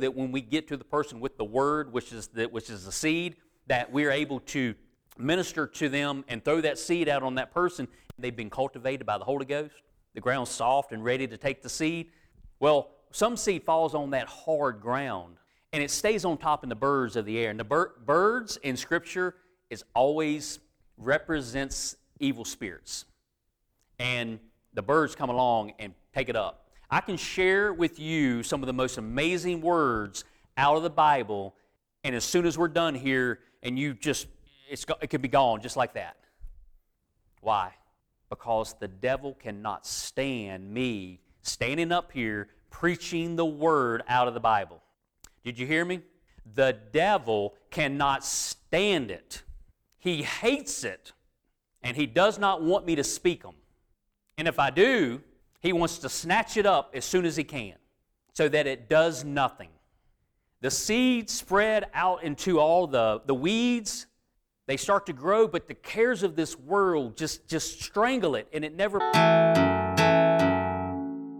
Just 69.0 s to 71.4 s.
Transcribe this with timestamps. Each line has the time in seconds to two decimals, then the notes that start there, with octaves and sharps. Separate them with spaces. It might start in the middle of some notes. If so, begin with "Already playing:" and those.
Already playing: F#4 A4
69.13 E3 A3
69.55 F#2
69.97 E3 A3
70.39 F#2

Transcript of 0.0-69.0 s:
that when we get to the person with the word, which is the, which is the seed, that we're able to minister to them and throw that seed out on that person, they've been cultivated by the Holy Ghost. The ground's soft and ready to take the seed. Well, some seed falls on that hard ground and it stays on top in the birds of the air. And the bir- birds in Scripture is always represents evil spirits. And the birds come along and take it up. I can share with you some of the most amazing words out of the Bible, and as soon as we're done here, and you just it's, it could be gone just like that. Why? Because the devil cannot stand me standing up here preaching the word out of the Bible. Did you hear me? The devil cannot stand it. He hates it, and he does not want me to speak them. And if I do, he wants to snatch it up as soon as he can so that it does nothing. The seed spread out into all the, the weeds they start to grow, but the cares of this world just, just strangle it and it never